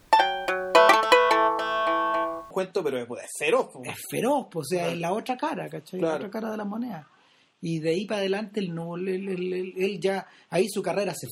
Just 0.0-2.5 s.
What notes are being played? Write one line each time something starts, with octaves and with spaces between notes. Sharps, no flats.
A5
F#3 G5
F#3
A3 B4
G4
A4
A3
B4
E3 A4
A3
E3
E3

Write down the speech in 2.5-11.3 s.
cuento, pero es, es feroz. po. Es feroz, pues, o sea, Claro. es la otra cara, ¿cachai? La Claro. otra cara de la moneda. Y de ahí para adelante él, no, él, él- él- ya, ahí su carrera se